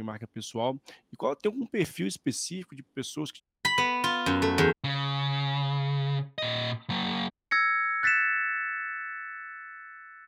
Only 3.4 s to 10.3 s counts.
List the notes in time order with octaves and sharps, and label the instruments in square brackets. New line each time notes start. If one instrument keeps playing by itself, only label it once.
[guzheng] B5
B3
F4
F#2
A3
E2
[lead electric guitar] C#3
A#2 D#5
F#3 A#3
[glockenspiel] E6 G#6 A#6 C#7
F#6 A6 B6 C#7 E7